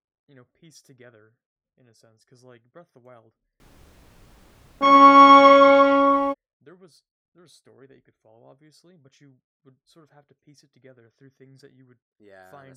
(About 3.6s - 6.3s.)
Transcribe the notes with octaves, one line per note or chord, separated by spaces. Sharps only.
C#4 C#6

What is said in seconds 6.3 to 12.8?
there was there was a story that you could follow, obviously, but you would sort of have to piece it together through things that you would yeah, find